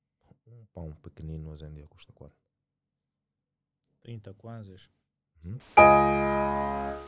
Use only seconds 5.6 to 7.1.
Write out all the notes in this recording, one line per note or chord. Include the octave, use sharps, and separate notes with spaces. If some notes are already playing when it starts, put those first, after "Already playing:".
C#2 D#5 G#5 D#6 D7